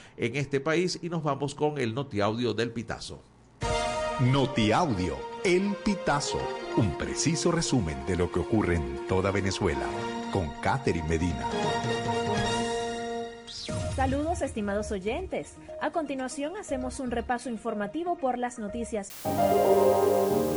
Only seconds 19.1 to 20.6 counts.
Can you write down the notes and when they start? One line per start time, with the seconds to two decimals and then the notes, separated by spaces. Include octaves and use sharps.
19.25 G2 D3 D#5 G5
19.38 D5 F5
19.51 G#4 C5
19.64 G4 A#4
19.77 G#4 C5
20.30 D#2 D#3